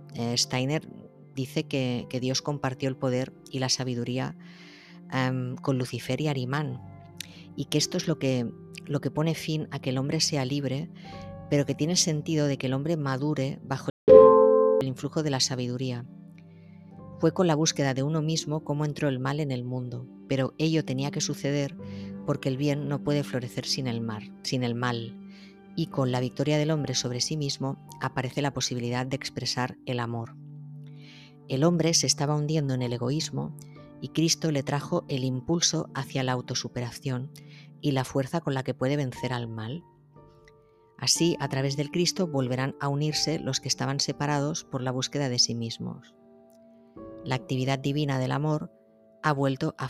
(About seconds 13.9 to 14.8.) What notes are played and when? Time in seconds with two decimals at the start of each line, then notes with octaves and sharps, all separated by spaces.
14.08 A4 C5